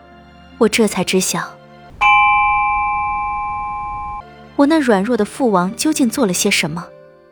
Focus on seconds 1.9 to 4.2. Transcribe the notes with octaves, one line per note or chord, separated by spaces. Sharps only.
G#5 C6 D7 E7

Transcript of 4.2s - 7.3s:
我那软弱的父王究竟做了些什么。